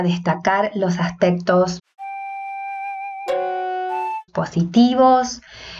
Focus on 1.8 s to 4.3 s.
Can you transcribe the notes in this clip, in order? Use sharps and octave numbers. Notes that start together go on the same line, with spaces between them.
G5
F#4 C5 C#5
A5